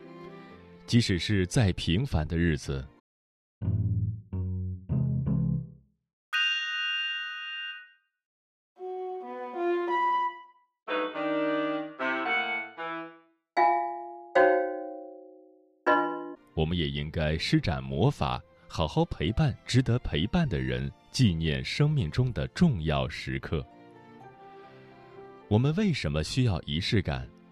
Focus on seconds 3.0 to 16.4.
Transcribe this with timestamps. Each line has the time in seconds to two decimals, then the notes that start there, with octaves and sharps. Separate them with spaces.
3.62 A1 F#2
4.33 F#2
4.89 E2 C3 G#3
5.26 C2 C3 E3 G#3
6.33 D#6 F#6 G6 A#6 D#7 F7
8.79 F#4
9.25 B3
9.56 F4
9.91 B5
10.88 G2 F#3 A3 B3 D#4 B4
11.14 D#3 D4
11.99 C3 E4
12.25 A2 A3 A#3 F#5
12.77 E3
13.57 F4 E5 F5 G#5
14.35 D#4 F#4 C5 C#5 F5 G5
15.86 D4 F4 B4 D#5 C6